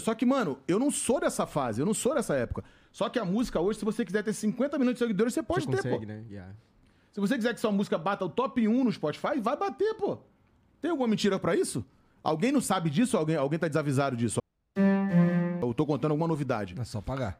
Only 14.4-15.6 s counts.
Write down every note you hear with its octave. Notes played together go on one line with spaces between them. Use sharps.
G3
F3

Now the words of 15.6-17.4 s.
Eu tô contando alguma novidade? É só pagar.